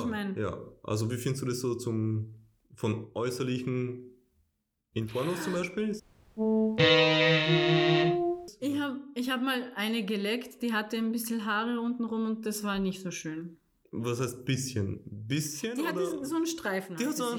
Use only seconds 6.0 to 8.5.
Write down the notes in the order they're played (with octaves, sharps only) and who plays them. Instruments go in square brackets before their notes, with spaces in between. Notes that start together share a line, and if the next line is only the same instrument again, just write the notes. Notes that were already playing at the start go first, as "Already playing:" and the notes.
[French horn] A3
[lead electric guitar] D#3 [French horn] B4
[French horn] F4